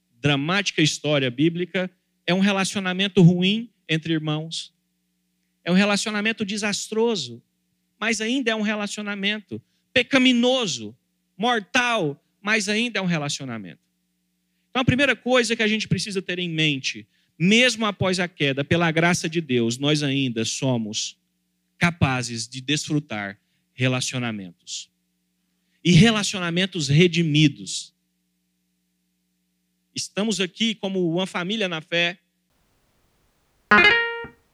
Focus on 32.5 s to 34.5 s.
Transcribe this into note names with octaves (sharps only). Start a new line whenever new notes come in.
G#3
F4
G#4
A#4